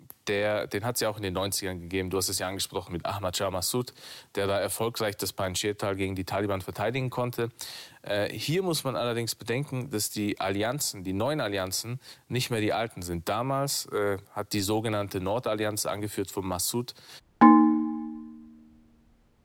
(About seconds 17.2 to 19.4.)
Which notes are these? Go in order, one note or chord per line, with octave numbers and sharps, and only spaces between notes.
A#3 D#4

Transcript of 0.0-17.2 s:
der, den hat es ja auch in den 90ern gegeben. Du hast es ja angesprochen mit Ahmad Shah Massoud, der da erfolgreich das Panjshir-Tal gegen die Taliban verteidigen konnte. Äh, hier muss man allerdings bedenken, dass die Allianzen, die neuen Allianzen, nicht mehr die alten sind. Damals äh, hat die sogenannte Nordallianz, angeführt von Massoud,